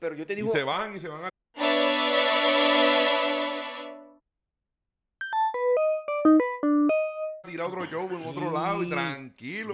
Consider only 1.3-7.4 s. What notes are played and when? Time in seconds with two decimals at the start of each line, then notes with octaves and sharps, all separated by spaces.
1.56 B3 D4 B4 C#5 D5 E5
5.21 G6
5.33 A5
5.54 B4
5.77 D#5
6.08 D5
6.25 D#4
6.40 B4
6.63 D4
6.89 D#5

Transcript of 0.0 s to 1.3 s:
pero yo te Y digo... se van y se van a